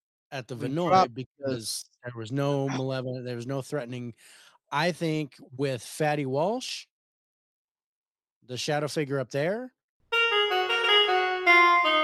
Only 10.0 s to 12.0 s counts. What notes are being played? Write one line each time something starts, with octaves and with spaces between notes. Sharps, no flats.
A#4
G#4
F#4
A#4
A#4
G#4
F#4
F4
D#4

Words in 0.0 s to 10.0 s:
at the Vinoy because there was no malevolent, there was no threatening. I think with Fatty Walsh, the shadow figure up there,